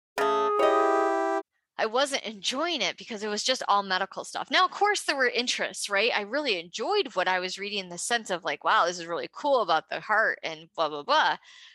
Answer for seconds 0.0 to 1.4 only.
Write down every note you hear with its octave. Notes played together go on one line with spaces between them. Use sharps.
C#3 A3 G#4
E4 G4 C#5 D#5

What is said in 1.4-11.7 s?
I wasn't enjoying it because it was just all medical stuff. Now, of course, there were interests, right? I really enjoyed what I was reading in the sense of like, wow, this is really cool about the heart and blah, blah, blah